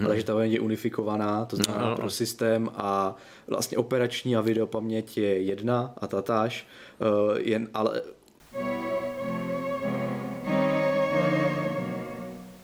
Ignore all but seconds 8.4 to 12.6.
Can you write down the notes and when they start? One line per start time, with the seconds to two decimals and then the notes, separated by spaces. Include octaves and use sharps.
8.54 B2 G3 B3 E4 C#5
9.17 C3 F3 A3 C4 C#5
9.81 C3 F3 G#3 B3
10.44 D#3 G3 C4 D#4 C#5
11.08 D3 F3 A#3 D#4
11.70 B2 F#3 A#3